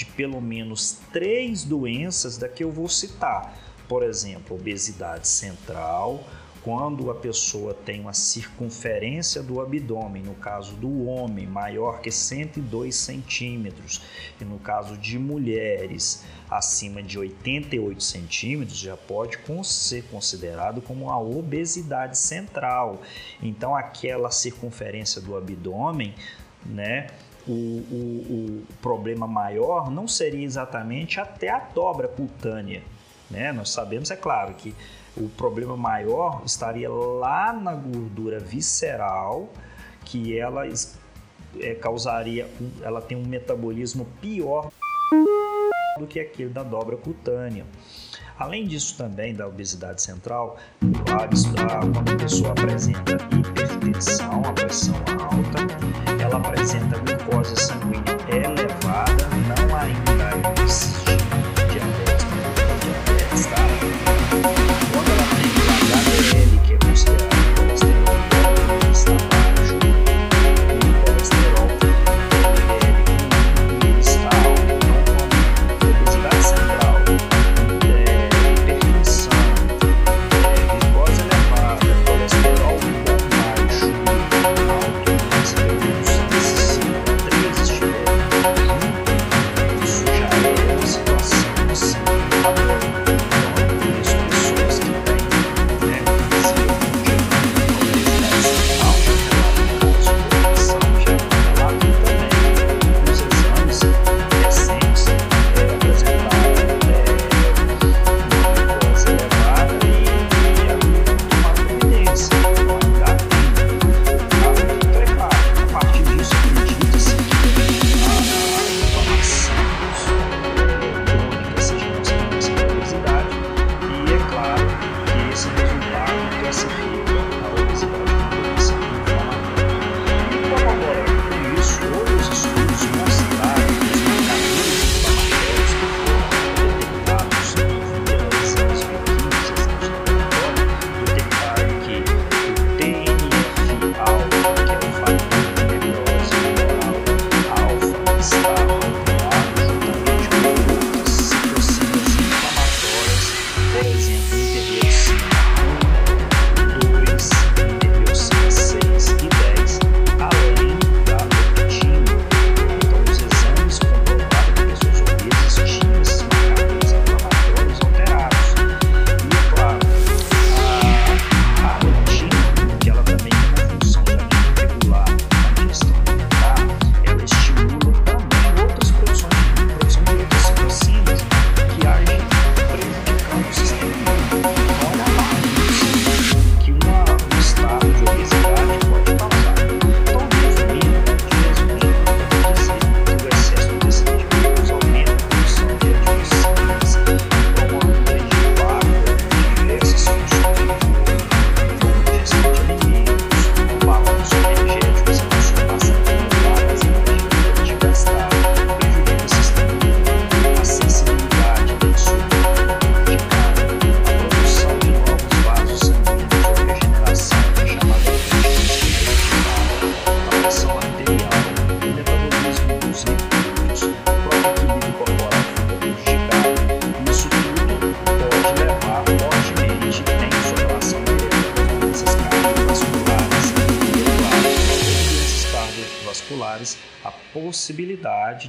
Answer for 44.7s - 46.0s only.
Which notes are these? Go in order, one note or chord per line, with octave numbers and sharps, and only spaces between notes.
D6
D#4
G#4
F5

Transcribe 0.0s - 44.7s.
pelo menos três doenças da que eu vou citar. Por exemplo, obesidade central, quando a pessoa tem uma circunferência do abdômen, no caso do homem, maior que 102 centímetros, e no caso de mulheres acima de 88 centímetros, já pode ser considerado como uma obesidade central. Então, aquela circunferência do abdômen, né? O, o, o problema maior não seria exatamente até a dobra cutânea, né? Nós sabemos, é claro, que o problema maior estaria lá na gordura visceral, que ela é, causaria, ela tem um metabolismo pior